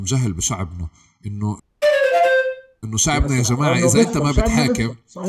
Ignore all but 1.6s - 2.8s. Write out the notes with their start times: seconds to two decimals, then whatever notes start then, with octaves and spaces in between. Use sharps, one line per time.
1.82 D5
1.93 C#5
2.03 C5
2.13 F5
2.23 C5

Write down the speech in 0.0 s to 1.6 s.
جهل بشعبنا. إنه